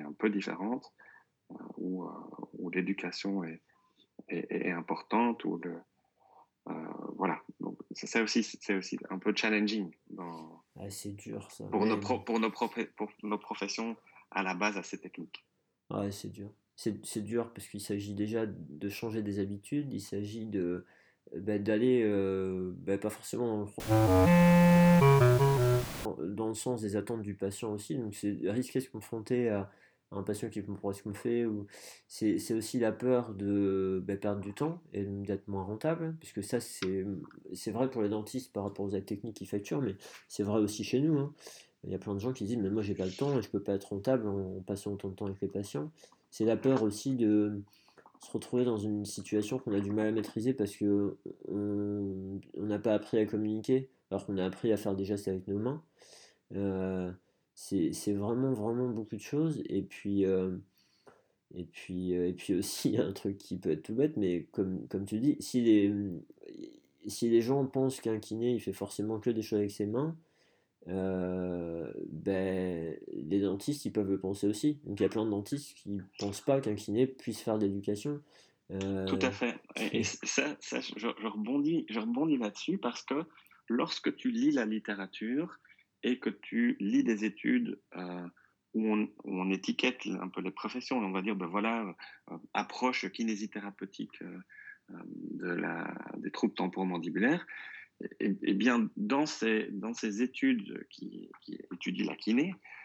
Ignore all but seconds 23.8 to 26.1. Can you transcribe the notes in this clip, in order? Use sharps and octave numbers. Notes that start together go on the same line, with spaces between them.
A2
F#2
F3
C#3
B2
C#3
B2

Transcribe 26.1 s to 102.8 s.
dans le, sens des attentes du patient aussi. Donc c'est risquer de se confronter à, à, un patient qui comprend ce qu'on fait. Ou c'est aussi la peur de bah, perdre du temps et d'être moins rentable, puisque ça c'est vrai pour les dentistes par rapport aux actes techniques qui facturent, mais c'est vrai aussi chez nous. Hein. Il y a plein de gens qui disent mais moi j'ai pas le temps et je peux pas être rentable en, en passant autant de temps avec les patients. C'est la peur aussi de se retrouver dans une situation qu'on a du mal à maîtriser parce que on n'a pas appris à communiquer alors qu'on a appris à faire des gestes avec nos mains. Euh, c'est vraiment vraiment beaucoup de choses et puis euh, et puis euh, et puis aussi un truc qui peut être tout bête mais comme comme tu dis si les si les gens pensent qu'un kiné il fait forcément que des choses avec ses mains euh, ben, les dentistes, ils peuvent le penser aussi. Donc il y a plein de dentistes qui ne pensent pas qu'un kiné puisse faire de l'éducation. Euh... Tout à fait. Et, ça, ça je, je, rebondis, je rebondis là-dessus parce que lorsque tu lis la littérature et que tu lis des études euh, où, on, où, on, étiquette un peu les professions, on va dire, ben voilà, approche kinésithérapeutique de la, des troubles temporomandibulaires, et, et, bien, dans ces, dans ces études qui, qui étudient la kiné,